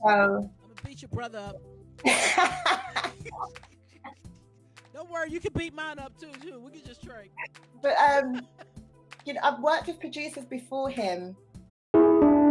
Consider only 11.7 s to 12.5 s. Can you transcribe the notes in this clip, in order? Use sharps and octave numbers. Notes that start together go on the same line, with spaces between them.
E4 G#4
D4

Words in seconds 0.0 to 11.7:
So I'm gonna beat your brother up. Don't worry, you can beat mine up too. Too. We can just trade. but um you know i've worked with producers before him